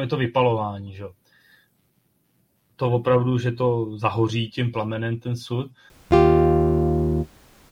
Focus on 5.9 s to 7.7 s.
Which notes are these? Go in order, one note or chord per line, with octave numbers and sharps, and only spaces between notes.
D#2 F4 G4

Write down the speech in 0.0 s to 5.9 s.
je to vypalování, že To opravdu, že to zahoří tím plamenem ten sud